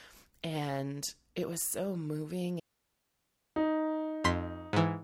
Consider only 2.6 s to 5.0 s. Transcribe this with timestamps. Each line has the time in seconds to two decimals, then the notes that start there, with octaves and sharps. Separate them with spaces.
3.56 D#4
4.24 F2 C6 B6
4.73 G#2 E3